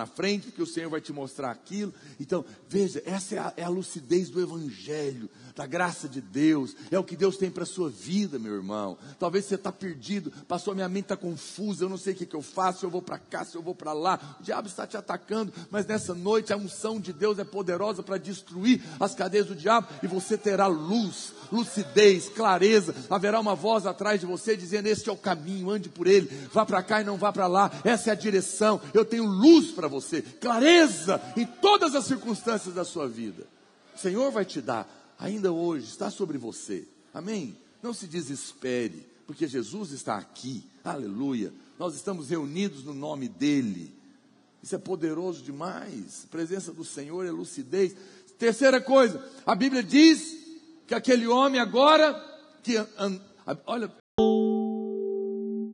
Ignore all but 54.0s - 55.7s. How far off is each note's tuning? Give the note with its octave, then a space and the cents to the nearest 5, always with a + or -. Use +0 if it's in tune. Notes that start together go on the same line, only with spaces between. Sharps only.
A3 +0 G4 +0